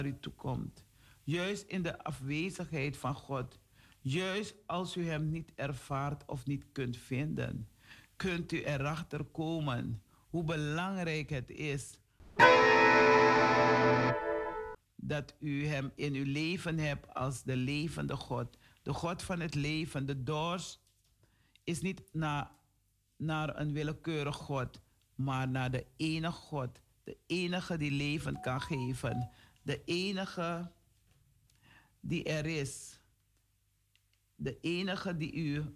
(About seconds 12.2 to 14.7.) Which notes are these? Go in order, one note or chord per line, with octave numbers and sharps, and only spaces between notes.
B2 C4 E4 A4 B4 D5 G#5 A#5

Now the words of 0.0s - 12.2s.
u toe komt. Juist in de afwezigheid van God, juist als u hem niet ervaart of niet kunt vinden, kunt u erachter komen hoe belangrijk het is